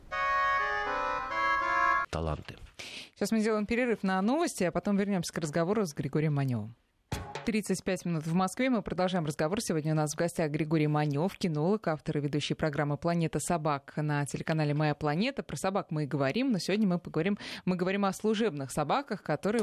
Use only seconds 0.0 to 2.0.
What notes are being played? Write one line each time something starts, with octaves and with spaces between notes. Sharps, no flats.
C#5 D#5 F#5
G#4 D5
C4 D4 B4
E4 C#5 C6
E4 F4 C#5 F5